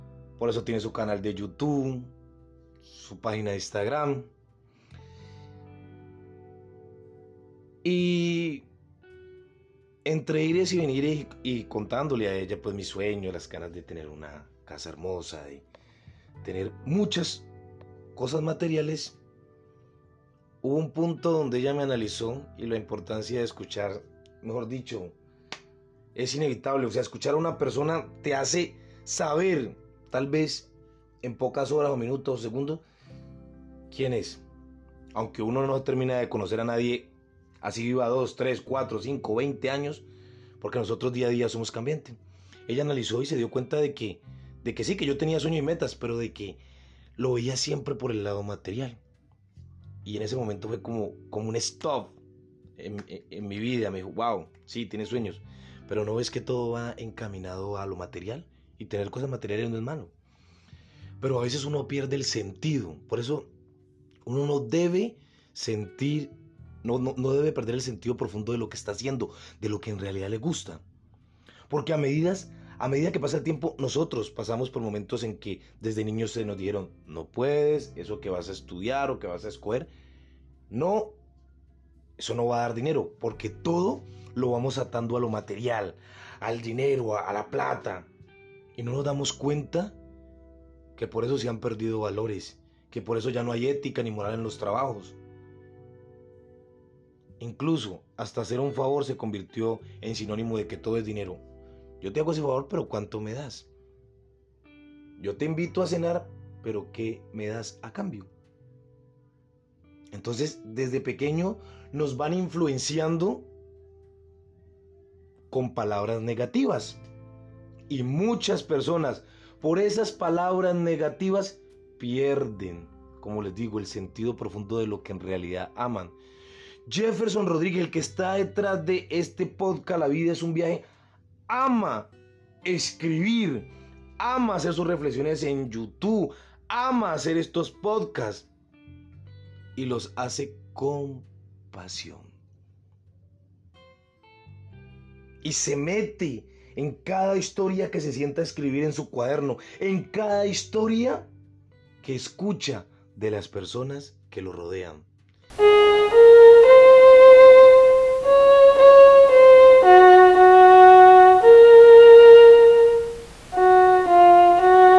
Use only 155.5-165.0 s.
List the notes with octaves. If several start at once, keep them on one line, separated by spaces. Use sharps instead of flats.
G#4
A#4
C5
C#5
C#5
C5
F#4
F#4
A#4
F#4
F4
F#4